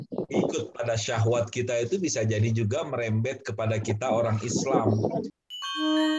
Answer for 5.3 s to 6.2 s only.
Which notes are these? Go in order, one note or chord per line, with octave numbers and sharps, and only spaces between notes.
F#7
C#6 G6 G7
D#4 C#6 G7
A6 A#6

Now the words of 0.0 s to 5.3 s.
ikut pada syahwat kita itu bisa jadi juga merembet kepada kita orang Islam